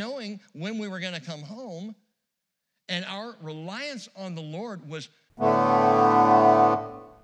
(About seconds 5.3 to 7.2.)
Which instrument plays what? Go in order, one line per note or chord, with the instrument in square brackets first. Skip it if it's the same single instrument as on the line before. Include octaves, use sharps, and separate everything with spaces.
[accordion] A2 D3 A3 B3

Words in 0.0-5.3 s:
knowing when we were going to come home. And our reliance on the Lord was,